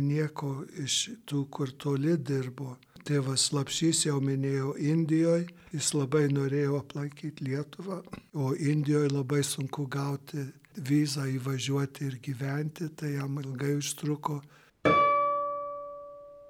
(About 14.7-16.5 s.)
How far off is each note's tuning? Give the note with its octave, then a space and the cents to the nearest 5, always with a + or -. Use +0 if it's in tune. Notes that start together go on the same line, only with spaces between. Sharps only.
D5 -30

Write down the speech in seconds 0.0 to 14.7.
nieko iš tų, kur toli dirbo Tėvas Lapšys jau minėjo Indijoje, jis labai norėjo aplankyti Lietuvą, o Indijoje labai sunku gauti vizą įvažiuoti ir gyventi, tai jam ilgai užtruko